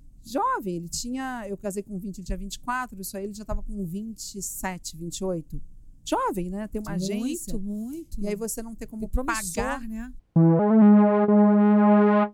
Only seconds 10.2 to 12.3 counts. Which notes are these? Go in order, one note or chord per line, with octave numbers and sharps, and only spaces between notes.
E3
G#3
A3
G#3
G#3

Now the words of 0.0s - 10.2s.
Jovem, ele tinha. Eu casei com 20, ele tinha 24, isso aí ele já estava com 27, 28. Jovem, né? Tem uma agência. Muito, muito. E aí você não tem como promissor, pagar né?